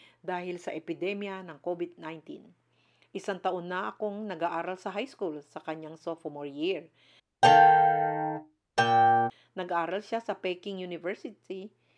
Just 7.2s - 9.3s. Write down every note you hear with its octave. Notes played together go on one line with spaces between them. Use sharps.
D#3 A4 F5 G5
A#2 G5